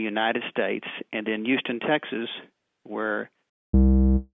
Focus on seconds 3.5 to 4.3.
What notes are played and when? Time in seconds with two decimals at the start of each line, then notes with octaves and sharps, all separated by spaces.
3.73 C2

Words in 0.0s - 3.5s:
United States. And in Houston, Texas, where